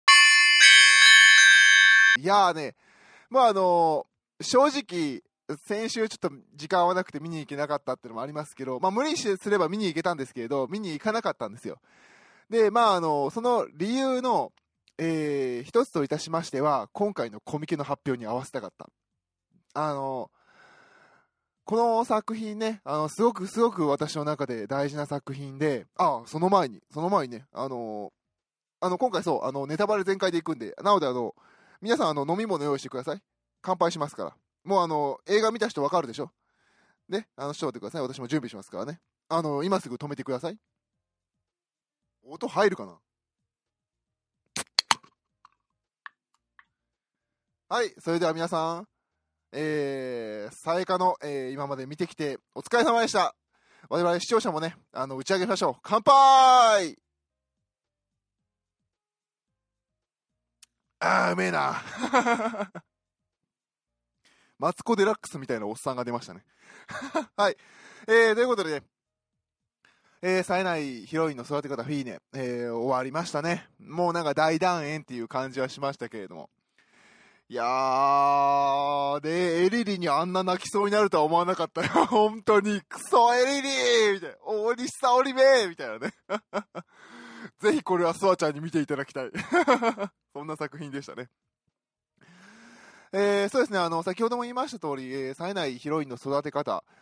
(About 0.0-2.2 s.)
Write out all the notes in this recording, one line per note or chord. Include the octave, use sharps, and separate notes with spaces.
C#6 A6 C7 D7 F#7
G6 G#6 B6 C#7 G7
G#6 A6
G6